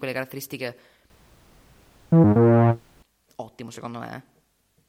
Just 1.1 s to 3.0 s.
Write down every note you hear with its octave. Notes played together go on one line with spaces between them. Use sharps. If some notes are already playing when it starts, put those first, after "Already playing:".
E3
G#2
A#2